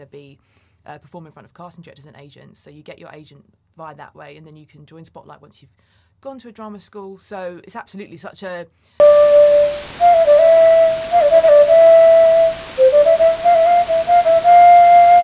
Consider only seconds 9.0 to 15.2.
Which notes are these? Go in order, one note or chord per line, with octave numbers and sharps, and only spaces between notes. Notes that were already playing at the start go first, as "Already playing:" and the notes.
Already playing: D5
F5
E5
D5
E5
F5
D5
E5
E5
D5
E5
C5
D5
E5
E5
F5
E5
F5
E5
F5
E5
F5